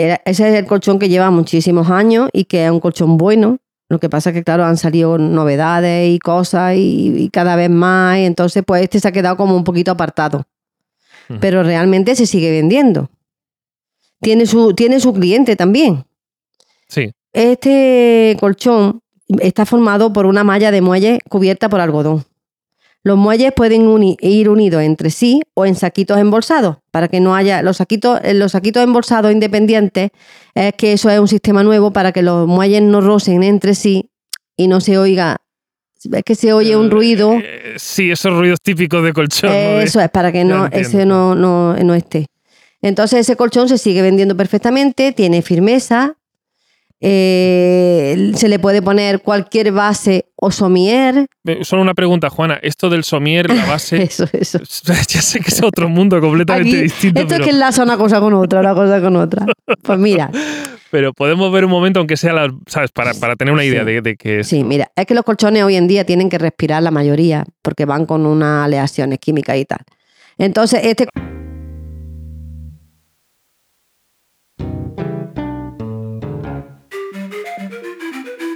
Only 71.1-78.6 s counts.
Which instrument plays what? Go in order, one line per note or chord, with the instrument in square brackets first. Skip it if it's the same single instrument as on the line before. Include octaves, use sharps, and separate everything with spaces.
[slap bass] D#2 C4
[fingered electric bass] C#2 F#2 B2 D#3
C#3 E3 G3
B1 D4
A2
E1 G#2 D3
C#2 C#3
[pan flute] G4
G3
G#4
F5
G3
A#4
F4
E4
C4
B4
E4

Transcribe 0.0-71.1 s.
Era- ese es el colchón que lleva muchísimos años y que es un colchón bueno. Lo que pasa es que, claro, han salido novedades y cosas y, y cada vez más. Y entonces, pues este se ha quedado como un poquito apartado. Pero realmente se sigue vendiendo. Tiene su, tiene su cliente también. Sí, Este colchón está formado por una malla de muelles cubierta por algodón. Los muelles pueden uni- ir unidos entre sí o en saquitos embolsados, para que no haya los saquitos, eh, los saquitos embolsados independientes, es que eso es un sistema nuevo para que los muelles no rocen entre sí y no se oiga, es que se oye un ruido, Eh, sí, esos ruidos típicos de colchón. eso es para que no, ese no, no, no esté. Entonces ese colchón se sigue vendiendo perfectamente, tiene firmeza, eh, se le puede poner cualquier base o somier. Solo una pregunta, Juana. Esto del somier, la base. Eso, eso. ya sé que es otro mundo completamente Aquí, distinto. esto pero, es que enlaza una cosa con otra, una cosa con otra. Pues mira, pero podemos ver un momento, aunque sea, la- ¿sabes? Para, para tener una idea Sí. de, de que es. sí, mira, es que los colchones hoy en día tienen que respirar la mayoría porque van con unas aleaciones químicas y tal. Entonces, este Ajá.